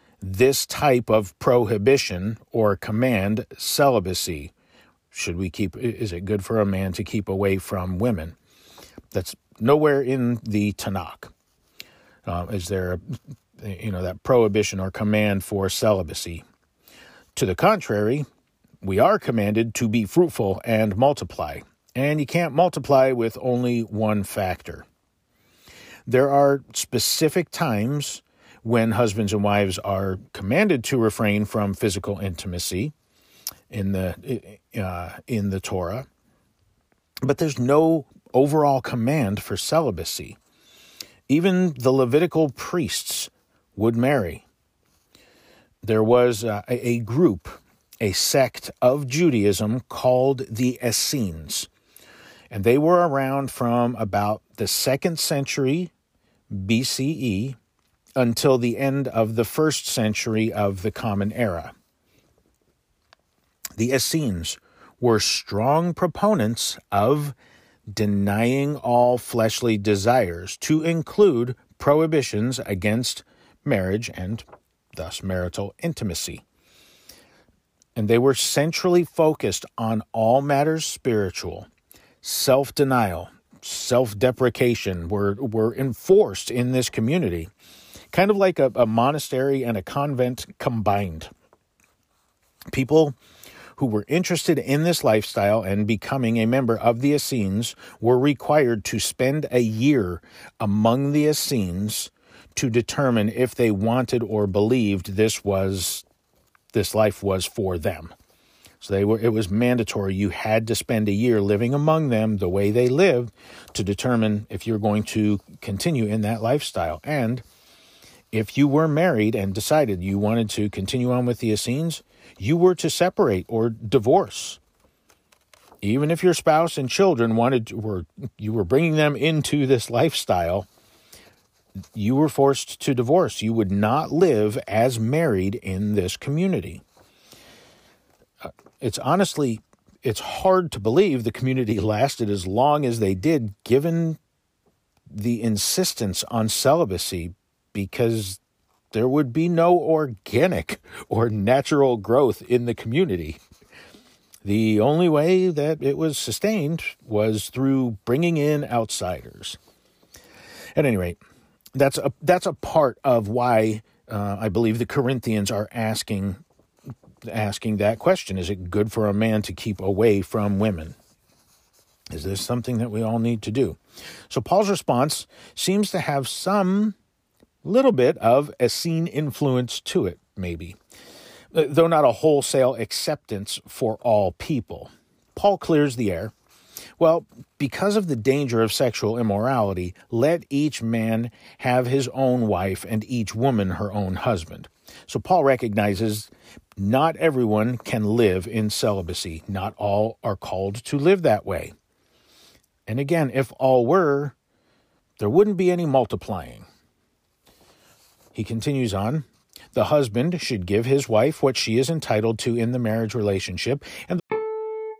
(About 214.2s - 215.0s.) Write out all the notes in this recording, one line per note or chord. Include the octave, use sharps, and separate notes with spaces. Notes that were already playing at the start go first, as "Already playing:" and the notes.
A4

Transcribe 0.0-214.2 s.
this type of prohibition or command celibacy. Should we keep, is it good for a man to keep away from women? That's nowhere in the Tanakh. Uh, is there, you know, that prohibition or command for celibacy? To the contrary, we are commanded to be fruitful and multiply, and you can't multiply with only one factor. There are specific times when husbands and wives are commanded to refrain from physical intimacy in the uh, in the Torah, but there's no overall command for celibacy. Even the Levitical priests would marry. There was uh, a group, a sect of Judaism called the Essenes, and they were around from about the second century BCE until the end of the first century of the Common Era. The Essenes were strong proponents of denying all fleshly desires, to include prohibitions against marriage and thus marital intimacy. And they were centrally focused on all matters spiritual. Self denial, self deprecation were, were enforced in this community, kind of like a, a monastery and a convent combined. People who were interested in this lifestyle and becoming a member of the Essenes were required to spend a year among the Essenes to determine if they wanted or believed this was this life was for them. So they were it was mandatory you had to spend a year living among them the way they lived to determine if you're going to continue in that lifestyle and if you were married and decided you wanted to continue on with the Essenes, you were to separate or divorce. Even if your spouse and children wanted to, were you were bringing them into this lifestyle, you were forced to divorce. You would not live as married in this community. Uh, it's honestly it's hard to believe the community lasted as long as they did given the insistence on celibacy because there would be no organic or natural growth in the community. The only way that it was sustained was through bringing in outsiders. At any rate, that's a that's a part of why uh, I believe the Corinthians are asking asking that question: Is it good for a man to keep away from women? Is this something that we all need to do? So Paul's response seems to have some little bit of a Essene influence to it, maybe, uh, though not a wholesale acceptance for all people. Paul clears the air. Well, because of the danger of sexual immorality, let each man have his own wife and each woman her own husband. So Paul recognizes not everyone can live in celibacy. Not all are called to live that way. And again, if all were, there wouldn't be any multiplying. He continues on. The husband should give his wife what she is entitled to in the marriage relationship, and